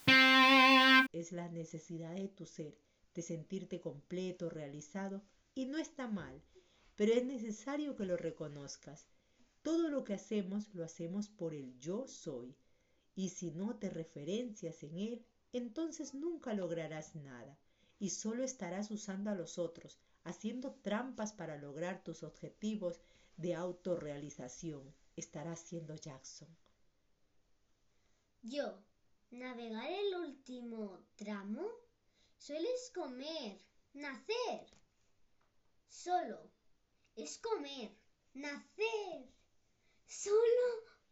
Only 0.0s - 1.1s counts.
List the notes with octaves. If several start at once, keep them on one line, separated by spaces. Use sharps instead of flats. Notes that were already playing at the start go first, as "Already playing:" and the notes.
C4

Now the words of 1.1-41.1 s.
es la necesidad de tu ser, de sentirte completo, realizado, y no está mal, pero es necesario que lo reconozcas. Todo lo que hacemos lo hacemos por el yo soy, y si no te referencias en él, entonces nunca lograrás nada, y solo estarás usando a los otros, haciendo trampas para lograr tus objetivos de autorrealización. Estarás siendo Jackson. Yo, navegar el último tramo, sueles comer, nacer. Solo es comer, nacer. Solo